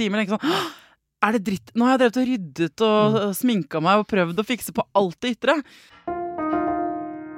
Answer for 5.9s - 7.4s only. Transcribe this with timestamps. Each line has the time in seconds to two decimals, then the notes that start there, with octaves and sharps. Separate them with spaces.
6.07 F4
6.38 D#4
6.53 F4
6.67 F4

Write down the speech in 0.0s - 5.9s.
timer tenke sånn Er det dritt? Nå har jeg drevet og ryddet og Mm. sminka meg og prøvd å fikse på alt det ytre.